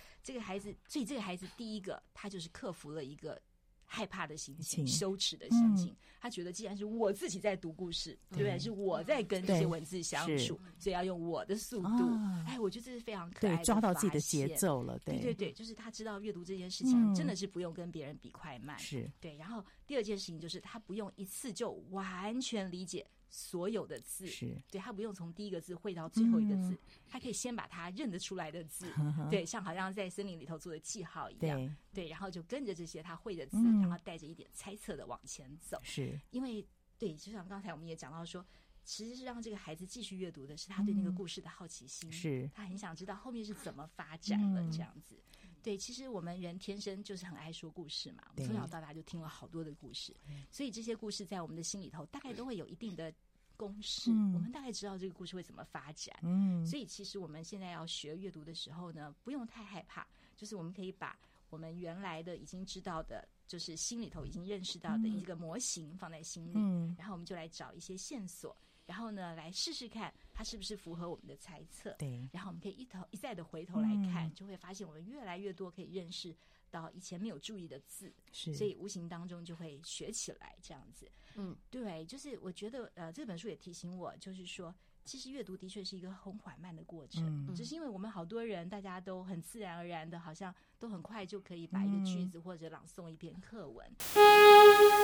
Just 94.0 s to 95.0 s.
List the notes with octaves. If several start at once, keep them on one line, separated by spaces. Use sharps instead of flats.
G#4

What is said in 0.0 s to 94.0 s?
这个孩子，所以这个孩子第一个，他就是克服了一个害怕的心情、羞耻的心情。嗯、他觉得既然是我自己在读故事，对不对？是我在跟这些文字相处，所以要用我的速度。啊、哎，我觉得这是非常可爱的，抓到自己的节奏了。对，对对对，就是他知道阅读这件事情真的是不用跟别人比快慢。是、嗯、对。然后第二件事情就是他不用一次就完全理解。所有的字，是。对，他不用从第一个字会到最后一个字，嗯、他可以先把他认得出来的字，呵 呵对，像好像在森林里头做的记号一样，对，对，然后就跟着这些他会的字，嗯、然后带着一点猜测的往前走。是。因为，对，就像刚才我们也讲到说。其实是让这个孩子继续阅读的，是他对那个故事的好奇心，是、嗯、他很想知道后面是怎么发展了这样子。嗯、对，其实我们人天生就是很爱说故事嘛，我们从小到大就听了好多的故事，所以这些故事在我们的心里头大概都会有一定的公式，嗯、我们大概知道这个故事会怎么发展。嗯，所以其实我们现在要学阅读的时候呢，不用太害怕，就是我们可以把我们原来的已经知道的，就是心里头已经认识到的一个模型放在心里，嗯、然后我们就来找一些线索。然后呢，来试试看它是不是符合我们的猜测。对，然后我们可以一头一再的回头来看，嗯、就会发现我们越来越多可以认识到以前没有注意的字，是，所以无形当中就会学起来这样子。嗯，对，就是我觉得呃，这本书也提醒我，就是说。其实阅读的确是一个很缓慢的过程，嗯、只是因为我们好多人，大家都很自然而然的，好像都很快就可以把一个句子或者朗诵一篇课文。